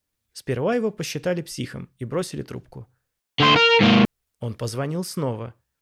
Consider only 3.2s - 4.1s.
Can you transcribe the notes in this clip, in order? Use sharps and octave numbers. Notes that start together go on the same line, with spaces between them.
D3 C5
A#4
G#2 A#3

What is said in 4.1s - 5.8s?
Он позвонил снова.